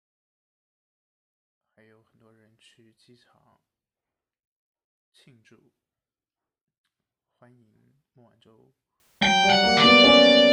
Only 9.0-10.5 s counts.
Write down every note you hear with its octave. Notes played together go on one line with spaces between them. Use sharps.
F#3 G5
G3
F#5
A#3
D5
B3
C#4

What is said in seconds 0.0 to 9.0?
还有很多人去机场庆祝。欢迎孟晚舟